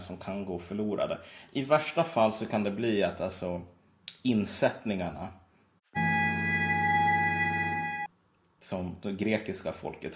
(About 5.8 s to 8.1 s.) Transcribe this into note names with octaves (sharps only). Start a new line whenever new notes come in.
F#2 E3 A3 G#5 B6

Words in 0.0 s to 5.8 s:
som kan gå förlorade. I värsta fall så kan det bli att alltså insättningarna